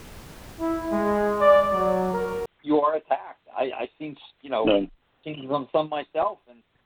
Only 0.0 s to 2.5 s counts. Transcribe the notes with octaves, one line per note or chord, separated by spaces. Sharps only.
E4
G#3
D5
F#3
A#4